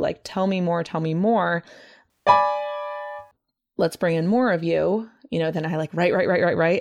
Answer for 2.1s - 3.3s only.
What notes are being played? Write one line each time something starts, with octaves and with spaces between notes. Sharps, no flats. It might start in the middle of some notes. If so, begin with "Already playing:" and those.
D5 G#5 B5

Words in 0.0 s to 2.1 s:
Like, tell me more, tell me more.